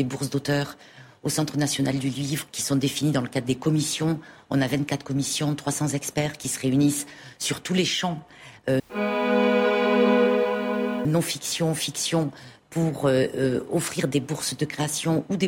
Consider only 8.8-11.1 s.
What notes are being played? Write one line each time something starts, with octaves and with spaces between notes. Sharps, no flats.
G#3 B3 B4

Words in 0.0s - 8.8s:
bourses d'auteurs au Centre national du livre, qui sont définies dans le cadre des commissions. On a 24 commissions, 300 experts qui se réunissent sur tous les champs euh,